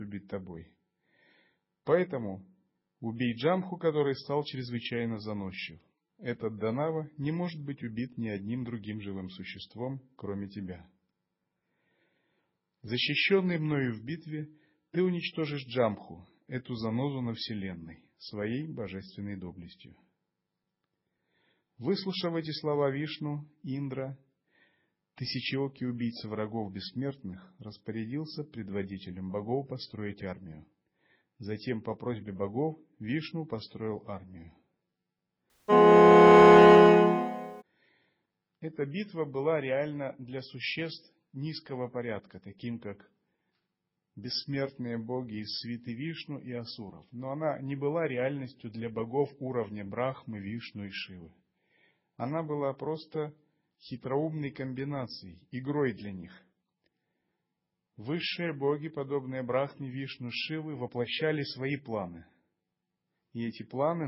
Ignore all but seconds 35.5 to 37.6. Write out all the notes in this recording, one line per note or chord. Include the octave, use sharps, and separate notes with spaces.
F3 G#3 B3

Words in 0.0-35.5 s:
убит тобой. Поэтому убей Джамху, который стал чрезвычайно заносчив. Этот Данава не может быть убит ни одним другим живым существом, кроме тебя. Защищенный мною в битве, ты уничтожишь Джамху, эту занозу на вселенной, своей божественной доблестью. Выслушав эти слова Вишну, Индра, тысячеокий убийца врагов бессмертных, распорядился предводителем богов построить армию. Затем, по просьбе богов, Вишну построил армию.